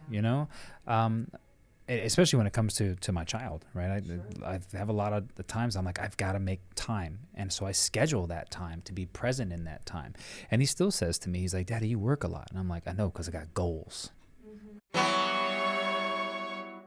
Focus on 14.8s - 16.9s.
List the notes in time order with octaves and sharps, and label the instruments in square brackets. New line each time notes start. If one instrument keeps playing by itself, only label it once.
[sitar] E3 F#3 B3 [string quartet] G3 C#5 C#6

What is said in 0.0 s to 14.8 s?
You know, um, especially when it comes to to my child right? I, sure. I have a lot of the times i'm like i've got to make time. And so i schedule that time to be present in that time. And he still says to me he's like daddy you work a lot. And i'm like i know because i got goals. Mm-hmm.